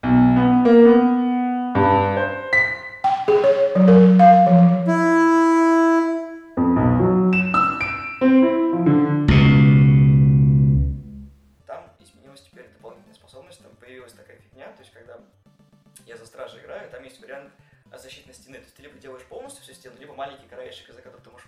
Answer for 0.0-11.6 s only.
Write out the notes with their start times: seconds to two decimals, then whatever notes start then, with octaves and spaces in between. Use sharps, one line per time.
0.03 B1
0.36 B3
0.65 A#3
0.85 B3
1.75 G2
2.17 C5
2.53 B6
3.04 G5
3.28 G#4
3.44 C#5
3.75 F#3
3.88 A#4
4.19 F5
4.47 F3
4.87 E4
6.57 F2
6.76 B1
6.99 F#3
7.33 E7
7.54 E6
7.81 D7
8.21 C4
8.42 E4
8.73 F3
8.86 D3
9.28 C#2 B2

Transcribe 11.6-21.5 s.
Там изменилась теперь дополнительная способность, там появилась такая фигня, то есть когда я за стражей играю, там есть вариант защитной стены. То есть ты либо делаешь полностью всю стену, либо маленький краешек, из-за которого ты можешь